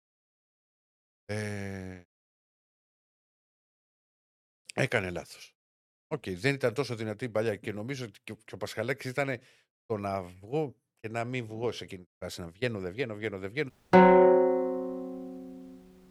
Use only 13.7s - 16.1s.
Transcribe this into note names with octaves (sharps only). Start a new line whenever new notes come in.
F#3 C4